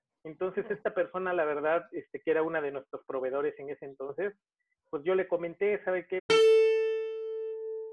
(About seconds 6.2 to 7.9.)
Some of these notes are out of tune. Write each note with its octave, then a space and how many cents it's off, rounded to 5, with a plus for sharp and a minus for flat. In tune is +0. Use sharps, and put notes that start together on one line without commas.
A4 +10